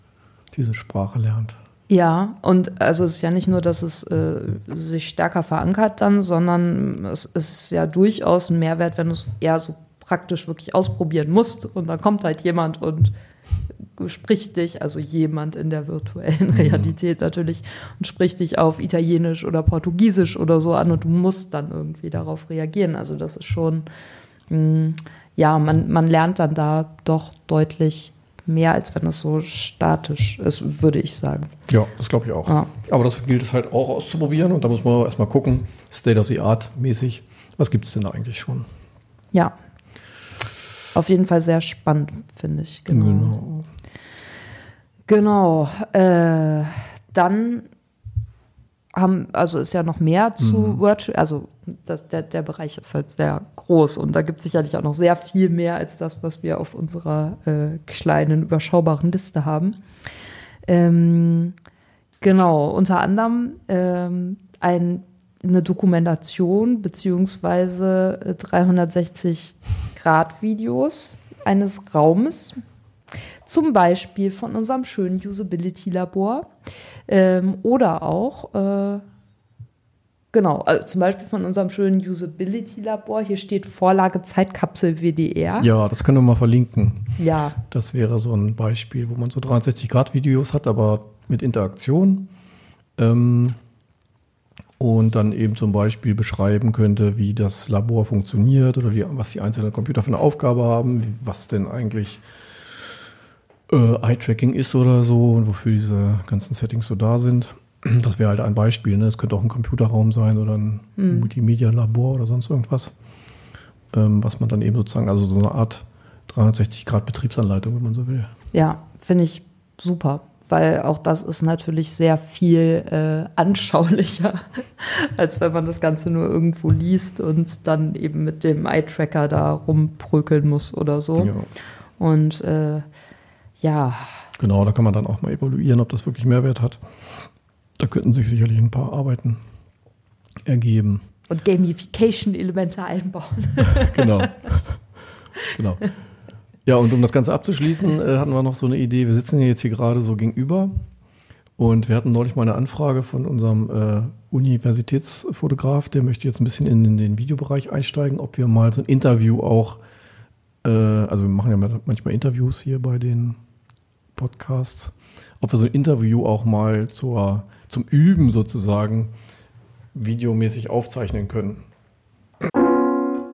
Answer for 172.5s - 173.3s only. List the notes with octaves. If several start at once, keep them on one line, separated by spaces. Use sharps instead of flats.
B3 C#4 F4